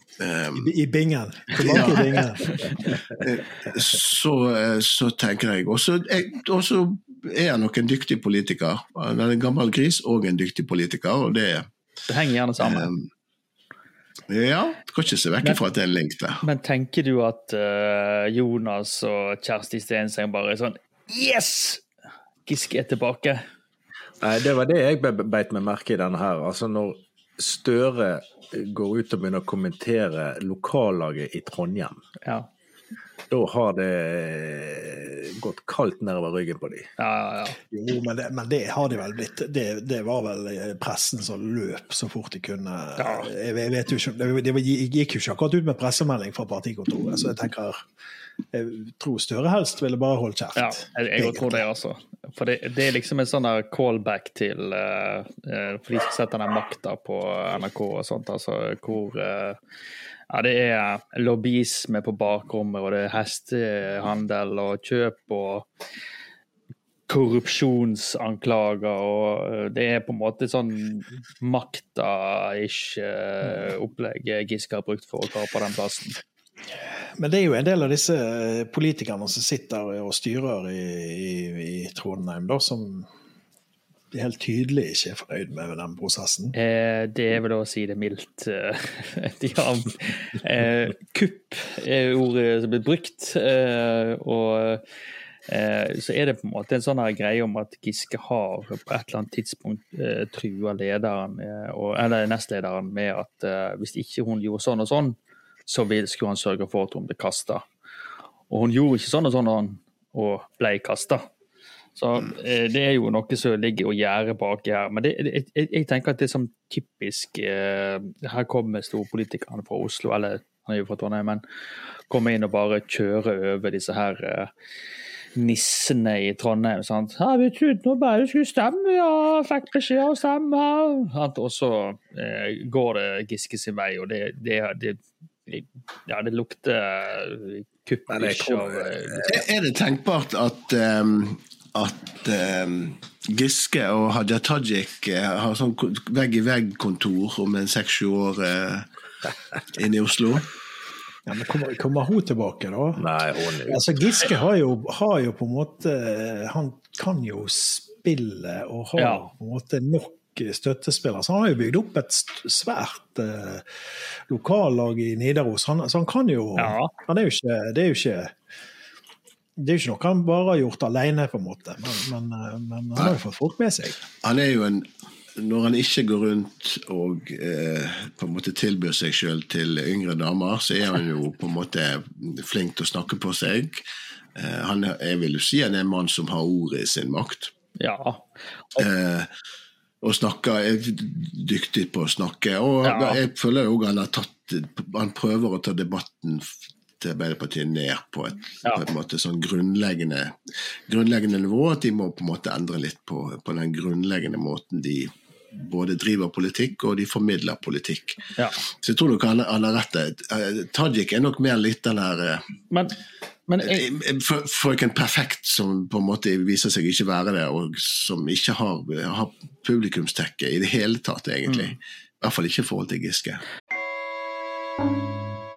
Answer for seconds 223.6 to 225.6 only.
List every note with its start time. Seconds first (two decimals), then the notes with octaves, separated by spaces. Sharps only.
223.71 E4 C#5 F#5 C7
224.79 G#2 C#4 D4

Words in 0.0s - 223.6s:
eh, I bingen. Tilbake i bingen. så, eh, så tenker jeg Og så er han nok en dyktig politiker. Han er en gammel gris og en dyktig politiker, og det Det henger gjerne sammen. Um, Ja, kan ikke se vekk fra at det er en link der. Men tenker du at uh, Jonas og Kjersti Stenseng bare er sånn Yes! Giske er tilbake. Nei, det var det jeg be- beit meg merke i denne her. Altså når Støre går ut og begynner å kommentere lokallaget i Trondheim, Ja. da har det gått kaldt nedover ryggen på dem. Ja, ja, ja. Jo, men det, men det har de vel blitt. Det, det var vel pressen som løp så fort de kunne. Jeg, jeg vet jo ikke, det- De gikk jo ikke akkurat ut med pressemelding fra partikontoret, så jeg tenker jeg tror Støre helst ville bare holdt kjeft. ja jeg, jeg tror det, også. For det, det er liksom en sånn callback til eh, For de som setter den makta på NRK og sånt, altså hvor uh, ja, det er lobbyisme på bakrommet, og det er hestehandel og kjøp og korrupsjonsanklager, og det er på en måte sånn makta-ish eh, opplegg Giske har brukt for å kapre den plassen. Men det er jo en del av disse eh, politikerne som sitter og styrer i, i, i Trondheim, da, som helt tydelig ikke er fornøyd med den prosessen. Eh, det er vel å si det mildt. eh, De har, eh, kupp er ordet som blir brukt. Eh, og eh, så er det på en måte en sånn her greie om at Giske har på et eller annet tidspunkt eh, trua lederen, eller nestlederen med at hvis ikke hun gjorde sånn og sånn, så skulle han sørge for at hun ble kasta. og hun gjorde ikke sånn og sånn og ble kasta. Så eh, det er jo noe som ligger og gjerder baki her. Men det, jeg, jeg tenker at det er sånn typisk eh, Her kommer storpolitikerne fra Oslo, eller han er jo fra Trondheim, men kommer inn og bare kjører over disse her eh, nissene i Trondheim. Sant? Ja, vi trodde nå bare du skulle stemme, ja, fikk beskjed om å stemme. Og så eh, går det Giske sin vei, og det, det, det ja, det lukter kupp ikke av eh, Er- Er det tenkbart at, um, at um, Giske og Hadia Tajik eh, har sånn vegg-i-vegg-kontor om en seks-sju år uh, inne i Oslo? Ja, men kommer, kommer hun tilbake, da? Nei, hun er Altså, Giske har jo, har jo på en måte Han kan jo spille og har Ja. på en måte nok støttespillere. Så han har jo bygd opp et svært eh, lokallag i Nidaros. Han, så han kan jo Ja. Han er jo ikke Det er jo ikke det er jo ikke noe han bare har gjort alene, på en måte, men, men, eh, men han har jo fått folk med seg. Han er jo en Når han ikke går rundt og eh, på en måte tilbyr seg sjøl til yngre damer, så er han jo på en måte flink til å snakke på seg. Eh, han er, jeg vil jo si han er en mann som har ordet i sin makt. Ja. Eh, og snakker, er dyktig på å snakke. Og Ja. jeg føler jo han har tatt Han prøver å ta debatten til Arbeiderpartiet ned på et, Ja. på et måte sånn grunnleggende, grunnleggende nivå. At de må på en måte endre litt på, på den grunnleggende måten de både driver politikk og de formidler politikk. ja. Så jeg tror nok han, han har rett. Eh, Tajik er nok mer litt den der eh, men jeg, Fr- Frøken Perfekt, som på en måte viser seg ikke være det, og som ikke har, har publikumstekke i det hele tatt, egentlig. I hvert fall ikke i forhold til Giske.